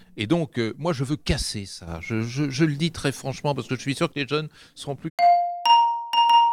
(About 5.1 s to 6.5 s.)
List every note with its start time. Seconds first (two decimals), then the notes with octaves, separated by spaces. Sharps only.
5.19 F5
5.66 A#5
6.13 A#5
6.29 A#5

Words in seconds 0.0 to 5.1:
Et donc, moi, je veux casser ça. Je, le dis très franchement, parce que je suis sûr que les jeunes seront plus